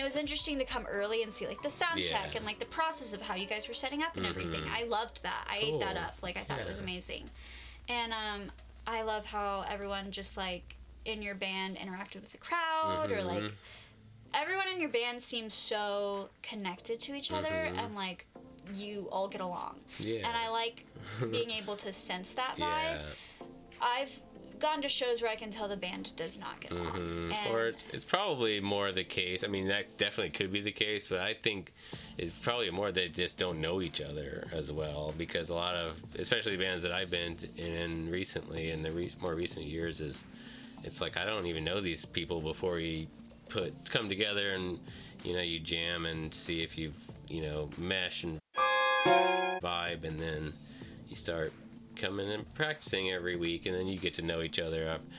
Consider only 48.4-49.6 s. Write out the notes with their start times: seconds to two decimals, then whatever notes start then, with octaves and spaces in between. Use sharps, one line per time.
48.58 C5 G#5 D6
49.05 F#3 F4 F5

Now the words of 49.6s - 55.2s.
vibe and then you start coming and practicing every week and then you get to know each other. Up